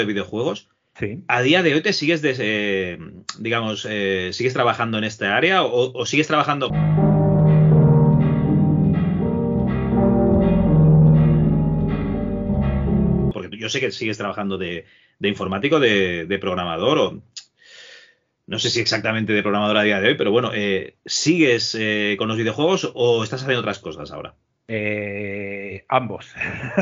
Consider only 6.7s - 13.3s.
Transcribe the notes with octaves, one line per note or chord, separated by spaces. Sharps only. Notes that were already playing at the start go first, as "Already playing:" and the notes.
Already playing: G#1
G#2 G3
D#2
C#3 G3 A#3 D#4
G1
G2 D#3 G#3 C4
F2
C3 G3 A#3
C2
A#2 G3
F1
D#2 D#3
A#2
G#3 C#4
G2
G3 A#3
C#2
C3 F3 G#3